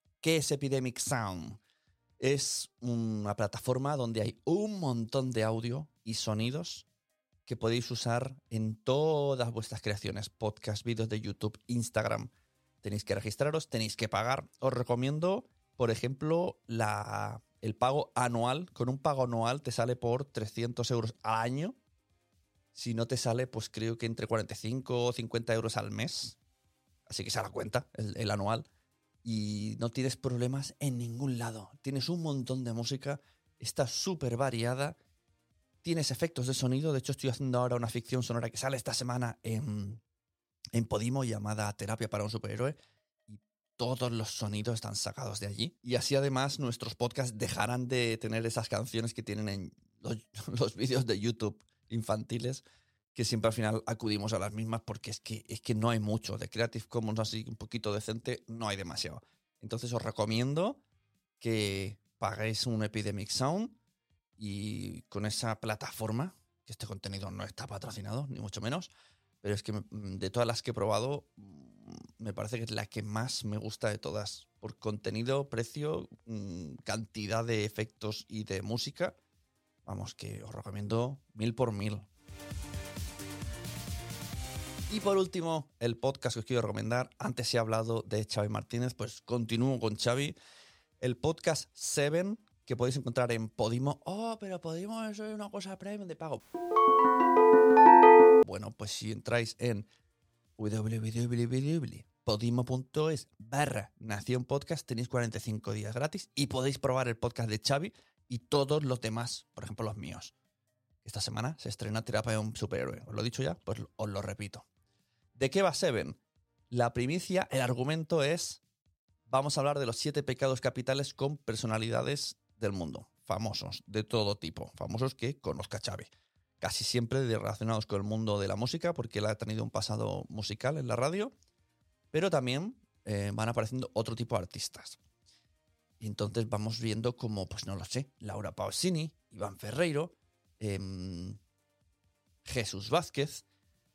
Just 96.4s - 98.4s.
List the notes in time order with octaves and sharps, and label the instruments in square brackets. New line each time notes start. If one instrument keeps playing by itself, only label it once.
[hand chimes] F4
A4
C#6
C4
B5
C4
F4 B5
A4
C4
C4
A5
F4 A#5
A4
C4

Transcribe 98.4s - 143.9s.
Bueno, pues si entráis en www.podimo.es barra Nación Podcast tenéis 45 días gratis y podéis probar el podcast de Xavi y todos los demás, por ejemplo los míos. Esta semana se estrena Terapia de un Superhéroe. ¿Os lo he dicho ya? Pues os lo repito. ¿De qué va Seven? La primicia, el argumento es, vamos a hablar de los siete pecados capitales con personalidades del mundo, famosos, de todo tipo, famosos que conozca Xavi casi siempre relacionados con el mundo de la música, porque él ha tenido un pasado musical en la radio, pero también eh, van apareciendo otro tipo de artistas. Y entonces vamos viendo como, pues no lo sé, Laura Pausini, Iván Ferreiro, em, Jesús Vázquez,